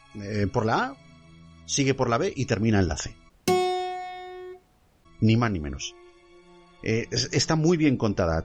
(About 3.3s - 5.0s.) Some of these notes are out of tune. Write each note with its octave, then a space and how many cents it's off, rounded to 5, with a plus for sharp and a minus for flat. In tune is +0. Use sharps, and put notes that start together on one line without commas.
F#4 -20